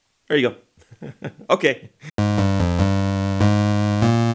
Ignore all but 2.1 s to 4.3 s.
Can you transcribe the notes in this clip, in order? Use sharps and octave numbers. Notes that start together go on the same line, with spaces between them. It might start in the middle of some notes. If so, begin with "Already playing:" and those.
G#2
G2
F2
G2
G#2
A#2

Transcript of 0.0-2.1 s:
There you go. okay,